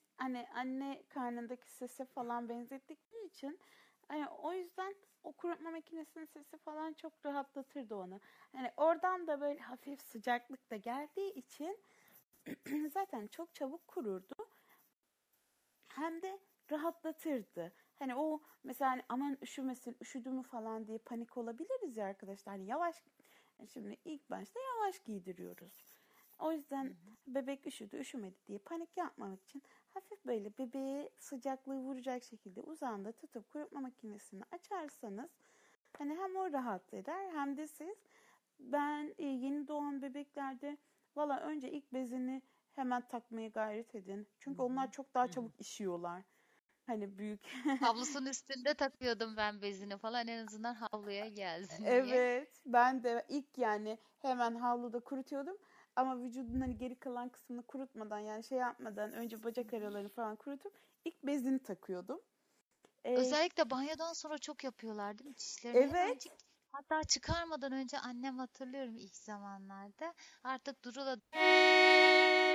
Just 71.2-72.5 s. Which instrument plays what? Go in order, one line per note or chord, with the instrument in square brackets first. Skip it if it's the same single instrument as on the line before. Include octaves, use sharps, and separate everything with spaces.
[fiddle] D#4 F#4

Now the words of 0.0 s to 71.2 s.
hani anne karnındaki sese falan benzettikleri için hani o yüzden o kurutma makinesinin sesi falan çok rahatlatırdı onu. Hani oradan da böyle hafif sıcaklık da geldiği için zaten çok çabuk kururdu. Hem de rahatlatırdı. Hani o mesela hani aman üşümesin, üşüdü mü falan diye panik olabiliriz ya arkadaşlar. Hani yavaş Şimdi ilk başta yavaş giydiriyoruz. O yüzden bebek üşüdü, üşümedi diye panik yapmamak için hafif böyle bebeğe sıcaklığı vuracak şekilde uzağında tutup kurutma makinesini açarsanız hani hem o rahat eder hem de siz ben e, yeni doğan bebeklerde valla önce ilk bezini hemen takmaya gayret edin. Çünkü onlar çok daha çabuk işiyorlar. Hani büyük. Havlusun üstünde takıyordum ben bezini falan en azından havluya gelsin diye. Evet ben de ilk yani hemen havluda kurutuyordum. Ama vücudun hani geri kalan kısmını kurutmadan yani şey yapmadan önce bacak aralarını falan kurutup ilk bezini takıyordum. Ee, Özellikle banyodan sonra çok yapıyorlar değil mi dişlerini? Evet. Hatta çıkarmadan önce annem hatırlıyorum ilk zamanlarda artık Durula